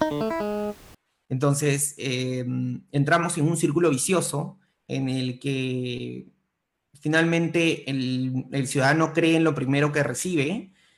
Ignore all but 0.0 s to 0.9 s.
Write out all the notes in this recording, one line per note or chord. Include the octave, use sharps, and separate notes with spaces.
D#4
D3
A3
E4
G#3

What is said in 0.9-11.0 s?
Entonces, em, entramos en un círculo vicioso en el que finalmente el, ciudadano cree en lo primero que recibe